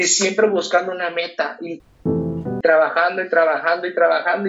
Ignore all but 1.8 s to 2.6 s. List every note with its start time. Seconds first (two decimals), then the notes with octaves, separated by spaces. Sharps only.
2.05 F2 C3 E3 A3
2.45 B2 G3 B3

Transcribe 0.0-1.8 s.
siempre buscando una meta y